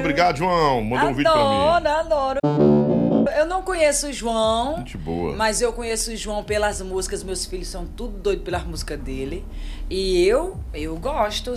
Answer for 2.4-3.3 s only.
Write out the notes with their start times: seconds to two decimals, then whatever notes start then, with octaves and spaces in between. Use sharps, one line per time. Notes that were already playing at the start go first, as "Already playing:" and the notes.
2.43 D3
2.59 D2
2.88 A#1
3.10 A1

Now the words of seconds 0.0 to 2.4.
obrigado, João. Mandou um vídeo pra mim. Adoro, adoro.